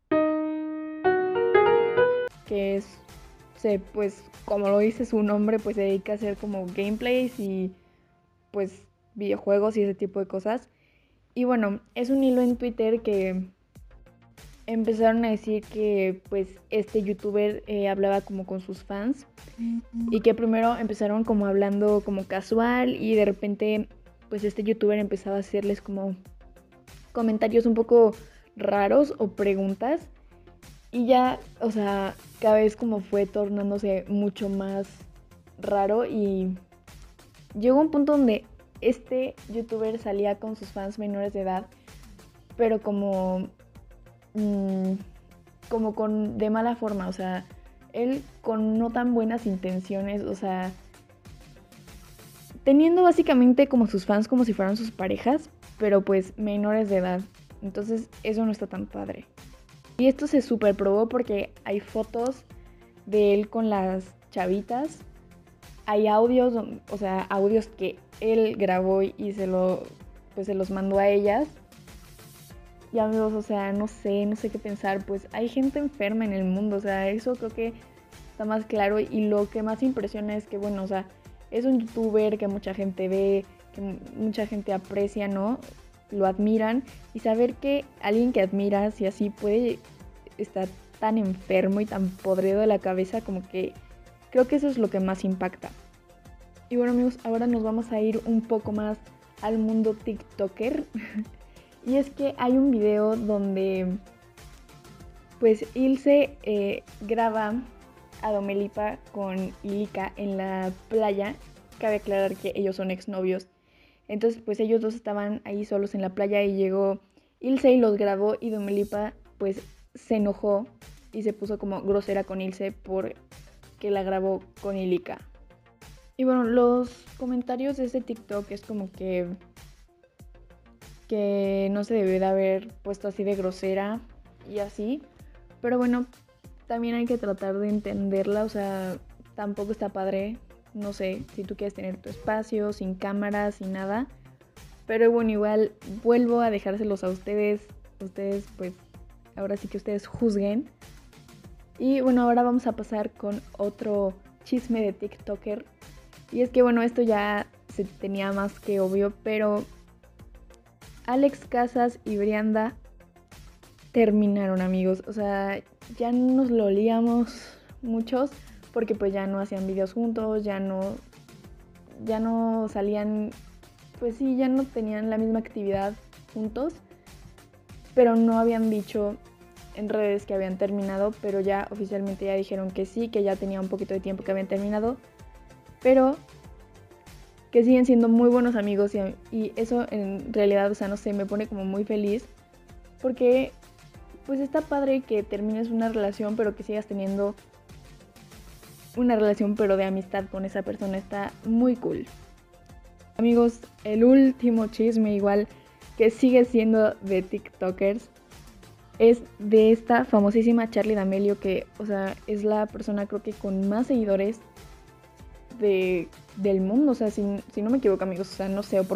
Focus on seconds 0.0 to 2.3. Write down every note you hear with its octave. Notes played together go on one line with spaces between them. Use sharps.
D#4
F#4
A#4
G#4
A#4
B4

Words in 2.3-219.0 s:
que es, se, pues, como lo dice su nombre, pues se dedica a hacer como gameplays y, pues, videojuegos y ese tipo de cosas. Y bueno, es un hilo en Twitter que empezaron a decir que pues este youtuber eh, hablaba como con sus fans y que primero empezaron como hablando como casual y de repente pues este youtuber empezaba a hacerles como comentarios un poco raros o preguntas y ya, o sea, cada vez como fue tornándose mucho más raro y llegó un punto donde este youtuber salía con sus fans menores de edad, pero como, mmm, como con de mala forma, o sea, él con no tan buenas intenciones, o sea, teniendo básicamente como sus fans como si fueran sus parejas, pero pues menores de edad. Entonces eso no está tan padre. Y esto se super probó porque hay fotos de él con las chavitas. Hay audios, o sea, audios que él grabó y se lo pues se los mandó a ellas. Y amigos, o sea, no sé, no sé qué pensar, pues hay gente enferma en el mundo, o sea, eso creo que está más claro y lo que más impresiona es que bueno, o sea, es un youtuber que mucha gente ve, que mucha gente aprecia, ¿no? Lo admiran y saber que alguien que admiras y así puede estar tan enfermo y tan podrido de la cabeza como que creo que eso es lo que más impacta. Y bueno amigos, ahora nos vamos a ir un poco más al mundo TikToker. y es que hay un video donde pues Ilse eh, graba a Domelipa con Ilika en la playa. Cabe aclarar que ellos son exnovios. Entonces pues ellos dos estaban ahí solos en la playa y llegó Ilse y los grabó y Domelipa pues se enojó y se puso como grosera con Ilse por que la grabó con Ilika. Y bueno, los comentarios de ese TikTok es como que que no se debe de haber puesto así de grosera y así. Pero bueno, también hay que tratar de entenderla, o sea, tampoco está padre, no sé, si tú quieres tener tu espacio, sin cámaras, sin nada. Pero bueno, igual vuelvo a dejárselos a ustedes, ustedes pues, ahora sí que ustedes juzguen. Y bueno, ahora vamos a pasar con otro chisme de TikToker. Y es que bueno, esto ya se tenía más que obvio, pero Alex Casas y Brianda terminaron, amigos. O sea, ya nos lo olíamos muchos porque pues ya no hacían videos juntos, ya no ya no salían pues sí, ya no tenían la misma actividad juntos, pero no habían dicho en redes que habían terminado, pero ya oficialmente ya dijeron que sí, que ya tenía un poquito de tiempo que habían terminado, pero que siguen siendo muy buenos amigos y, eso en realidad, o sea, no sé, me pone como muy feliz porque pues está padre que termines una relación pero que sigas teniendo una relación pero de amistad con esa persona, está muy cool. Amigos, el último chisme igual que sigue siendo de TikTokers es de esta famosísima Charlie D'Amelio que, o sea, es la persona creo que con más seguidores del mundo, o sea, si, no me equivoco amigos, o sea, no sé, o por